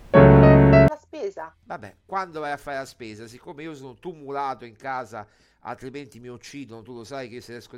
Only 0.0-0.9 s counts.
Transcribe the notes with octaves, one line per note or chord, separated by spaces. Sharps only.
C#2 C#3 F#3 A3 C#5
D#5
E5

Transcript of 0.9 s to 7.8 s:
la spesa. Vabbè, quando vai a fare la spesa, siccome io sono tumulato in casa, altrimenti mi uccidono, tu lo sai che se esco